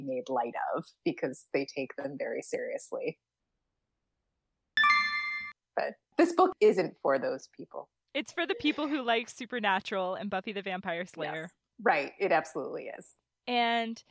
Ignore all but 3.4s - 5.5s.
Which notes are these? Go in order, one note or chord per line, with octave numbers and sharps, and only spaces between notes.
A6
D6
C7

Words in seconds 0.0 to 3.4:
made light of because they take them very seriously.